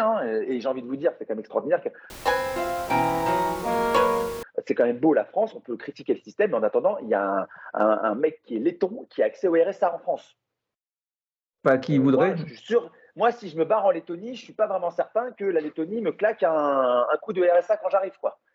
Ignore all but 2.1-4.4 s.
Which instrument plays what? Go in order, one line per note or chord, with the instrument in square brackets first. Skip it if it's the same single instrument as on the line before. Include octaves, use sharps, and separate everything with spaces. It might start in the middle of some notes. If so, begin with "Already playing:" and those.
[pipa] C4 B4 G#5
[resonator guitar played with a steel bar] F4 E5 F5
[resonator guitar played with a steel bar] B2 C#4 G5 [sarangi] E3 [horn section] A#5
[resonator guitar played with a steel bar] F3 F#3
[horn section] G#3 A#3 [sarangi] A#4
[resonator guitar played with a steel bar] F#3 [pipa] B4 C#5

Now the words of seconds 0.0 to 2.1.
hein, et j'ai envie de vous dire, c'est quand même extraordinaire, que-